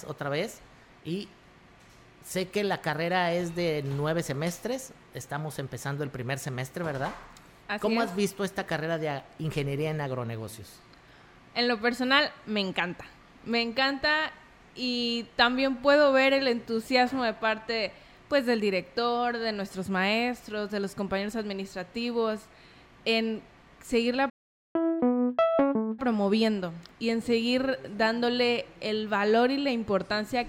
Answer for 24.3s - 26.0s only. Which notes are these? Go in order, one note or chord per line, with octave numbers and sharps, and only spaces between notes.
E4
B3
E5
C#4
A3